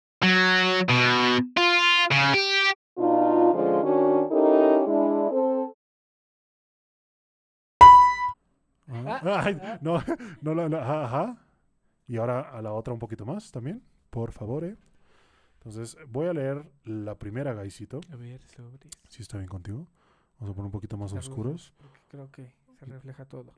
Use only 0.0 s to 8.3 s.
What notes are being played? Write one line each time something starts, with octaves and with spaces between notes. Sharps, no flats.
F#3
B2
F4
C#3
G4
B2 D4 D#4 F4
D3 F3 G#3 C#4 F4
D#3 C#4 D4 F#4
C#4 D#4 E4 G4 A4 A#4
G#3 D4 E4
C4 A4 C5
B5